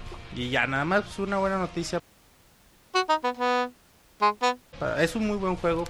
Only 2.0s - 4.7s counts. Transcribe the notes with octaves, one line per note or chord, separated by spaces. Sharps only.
F#4
D#4
B3
B3
G#3
B3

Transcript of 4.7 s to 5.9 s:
para Es un muy buen juego.